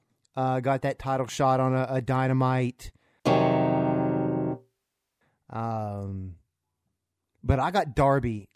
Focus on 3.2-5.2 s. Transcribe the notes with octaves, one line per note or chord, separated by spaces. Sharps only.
F2 C3 D#3 F#3 C#4